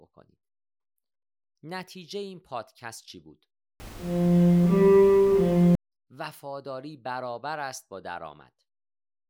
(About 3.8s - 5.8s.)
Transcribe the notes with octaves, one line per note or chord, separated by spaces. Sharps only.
F3
G3
F3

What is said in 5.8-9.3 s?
وفاداری برابر است با درآمد.